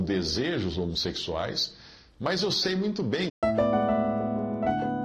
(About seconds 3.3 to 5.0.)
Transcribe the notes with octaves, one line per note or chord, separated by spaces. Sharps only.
A2 E5
B3 D5
G#3 F#5
A2 E5
A2
B3
G#3
A2
E5
D3 F#5
B3